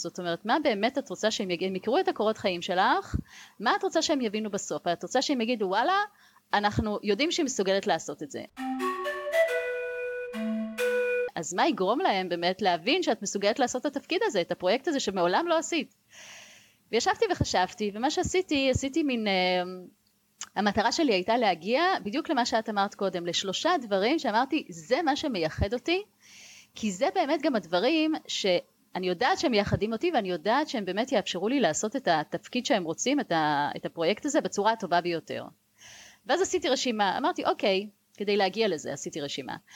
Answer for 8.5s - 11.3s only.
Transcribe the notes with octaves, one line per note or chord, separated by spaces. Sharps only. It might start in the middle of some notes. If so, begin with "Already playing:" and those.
C4
F#4
D5
E5
B4
A3
B4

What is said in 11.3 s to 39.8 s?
אז מה יגרום להם באמת להבין שאת מסוגלת לעשות את התפקיד הזה את הפרויקט הזה שמעולם לא עשית? וישבתי וחשבתי ומה שעשיתי עשיתי מין uh, המטרה שלי הייתה להגיע בדיוק למה שאת אמרת קודם לשלושה דברים שאמרתי זה מה שמייחד אותי כי זה באמת גם הדברים שאני יודעת שהם מייחדים אותי ואני יודעת שהם באמת יאפשרו לי לעשות את התפקיד שהם רוצים, את, ה, את הפרויקט הזה בצורה הטובה ביותר. ואז עשיתי רשימה, אמרתי אוקיי, כדי להגיע לזה עשיתי רשימה.